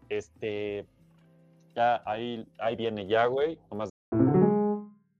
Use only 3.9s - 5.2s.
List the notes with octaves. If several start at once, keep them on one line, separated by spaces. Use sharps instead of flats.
A2
C3
D3
F#3
G#3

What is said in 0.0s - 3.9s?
Este, ya ahí, ahí viene ya, güey. Nomás